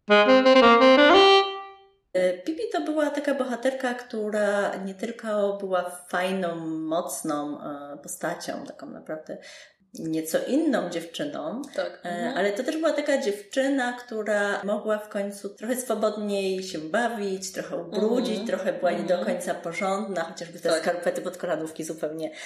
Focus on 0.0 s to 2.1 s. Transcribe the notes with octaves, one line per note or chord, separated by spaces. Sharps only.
G#3
C4
C4
C4
A#3
C4
D4
F4
G4